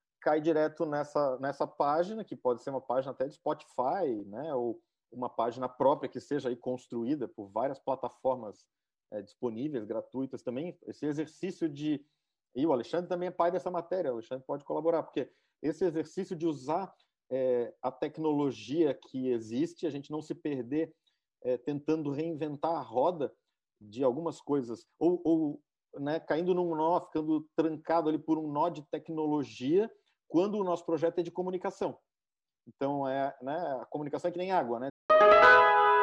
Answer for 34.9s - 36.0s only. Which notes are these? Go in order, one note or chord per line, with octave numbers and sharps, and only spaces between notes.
D#5
G#4
E5
B4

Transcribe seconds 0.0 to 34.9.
cai direto nessa, nessa página, que pode ser uma página até de Spotify, né, ou uma página própria que seja aí construída por várias plataformas é, disponíveis, gratuitas também. Esse exercício de. E o Alexandre também é pai dessa matéria, o Alexandre pode colaborar, porque esse exercício de usar é, a tecnologia que existe, a gente não se perder é, tentando reinventar a roda de algumas coisas, ou, ou né, caindo num nó, ficando trancado ali por um nó de tecnologia, quando o nosso projeto é de comunicação. Então, é, né, a comunicação é que nem água, né?